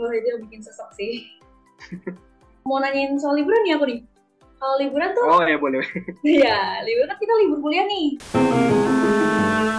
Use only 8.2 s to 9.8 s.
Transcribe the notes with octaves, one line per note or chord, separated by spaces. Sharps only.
E2 C4
C3 A#3
E2 G#3
A3 C4
G#3
D#3
G2